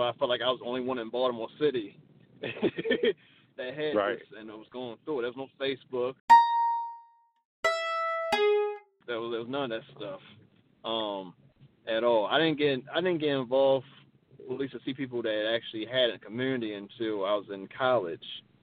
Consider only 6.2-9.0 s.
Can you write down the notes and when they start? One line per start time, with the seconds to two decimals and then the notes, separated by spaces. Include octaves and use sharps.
6.30 A#5
7.64 E5
8.32 G#4